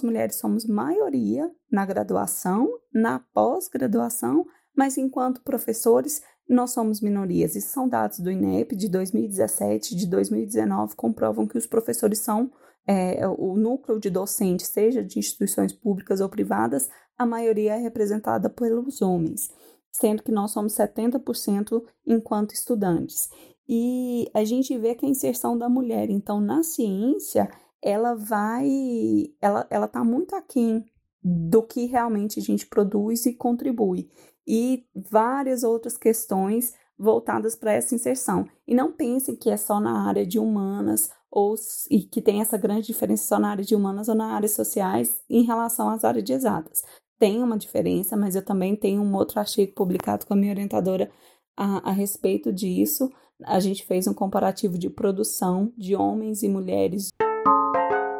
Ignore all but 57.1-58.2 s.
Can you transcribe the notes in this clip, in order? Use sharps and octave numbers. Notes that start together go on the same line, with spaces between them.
A4
C#4 A5 C6 D#6
C5 F5 A5 A#5
G#4 F#5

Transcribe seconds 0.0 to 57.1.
mulheres somos maioria na graduação, na pós-graduação, mas enquanto professores nós somos minorias? Isso são dados do INEP de 2017, de 2019, comprovam que os professores são é, o núcleo de docentes, seja de instituições públicas ou privadas, a maioria é representada pelos homens, sendo que nós somos 70% enquanto estudantes. E a gente vê que a inserção da mulher, então, na ciência, ela vai, ela ela está muito aquém do que realmente a gente produz e contribui. E várias outras questões voltadas para essa inserção. E não pensem que é só na área de humanas ou e que tem essa grande diferença só na área de humanas ou na área sociais em relação às áreas de exatas. Tem uma diferença, mas eu também tenho um outro artigo publicado com a minha orientadora a, a respeito disso. A gente fez um comparativo de produção de homens e mulheres